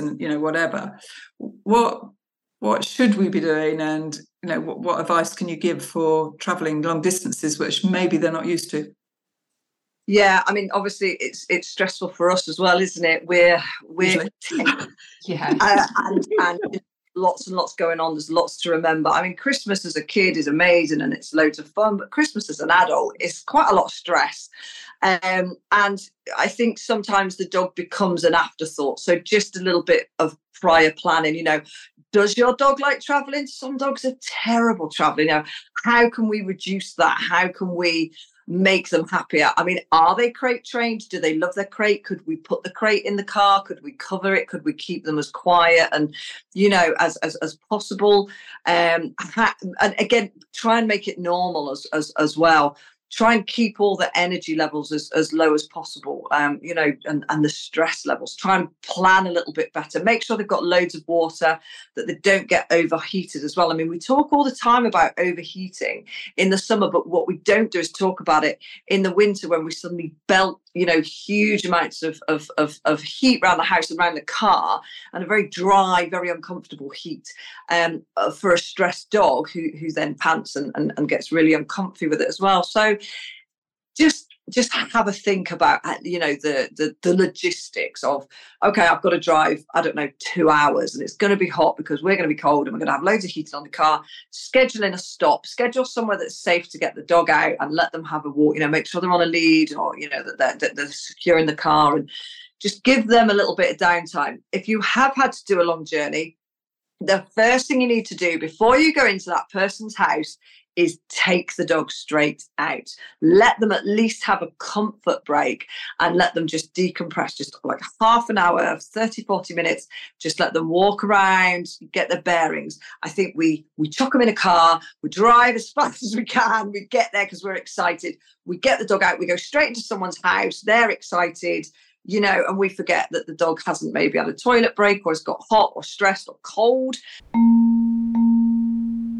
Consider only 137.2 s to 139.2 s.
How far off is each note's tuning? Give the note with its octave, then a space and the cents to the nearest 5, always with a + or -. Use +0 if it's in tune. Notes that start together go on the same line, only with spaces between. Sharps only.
A#3 -20
A#3 -20